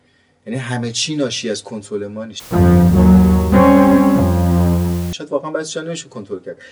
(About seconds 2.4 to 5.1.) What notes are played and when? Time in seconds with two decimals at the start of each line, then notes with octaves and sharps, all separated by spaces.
2.52 G1 F2 F3
2.94 D#2 F#3
3.52 G3 C4 C#4
4.14 F2